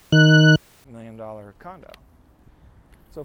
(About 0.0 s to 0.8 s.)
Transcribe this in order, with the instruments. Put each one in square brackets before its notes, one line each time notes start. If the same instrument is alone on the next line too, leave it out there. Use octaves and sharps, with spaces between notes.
[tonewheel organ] D#3 F#6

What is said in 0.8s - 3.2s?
million dollar condo. So